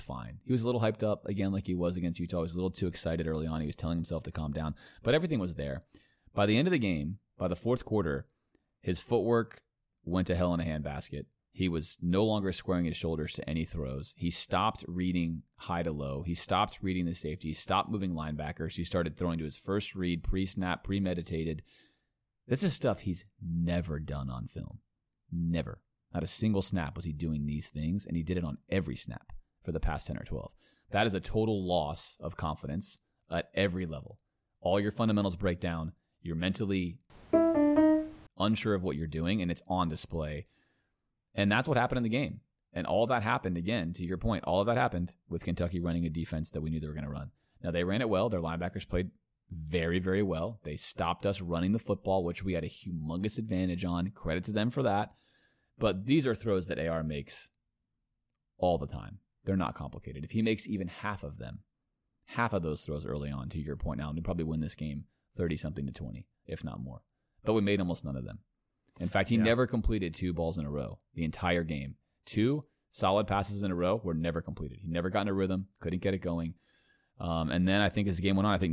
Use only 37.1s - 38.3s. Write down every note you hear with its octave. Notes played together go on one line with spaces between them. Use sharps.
E4
D4
D#4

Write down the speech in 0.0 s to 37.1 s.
fine. He was a little hyped up again, like he was against Utah. He was a little too excited early on. He was telling himself to calm down, but everything was there. By the end of the game, by the fourth quarter, his footwork went to hell in a handbasket. He was no longer squaring his shoulders to any throws. He stopped reading high to low. He stopped reading the safety. He stopped moving linebackers. He started throwing to his first read, pre snap, premeditated. This is stuff he's never done on film. Never. Not a single snap was he doing these things, and he did it on every snap for the past 10 or 12. That is a total loss of confidence at every level. All your fundamentals break down. You're mentally